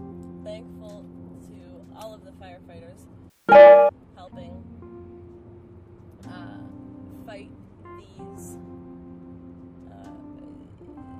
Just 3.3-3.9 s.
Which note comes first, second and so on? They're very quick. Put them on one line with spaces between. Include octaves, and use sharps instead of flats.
A#4 G#5 D5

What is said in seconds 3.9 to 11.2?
helping uh, fight these uh,